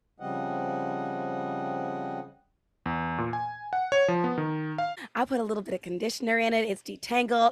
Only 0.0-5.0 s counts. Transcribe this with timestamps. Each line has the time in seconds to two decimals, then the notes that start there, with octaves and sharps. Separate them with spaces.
0.20 C#3 F3 G3 C4 D#5 F#5
2.86 E2
3.18 A#2
3.33 G#5
3.73 F#5
3.92 C#5
4.08 F3
4.24 B3
4.38 D#3
4.78 F5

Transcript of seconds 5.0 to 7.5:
I put a little bit of conditioner in it. It's detangled.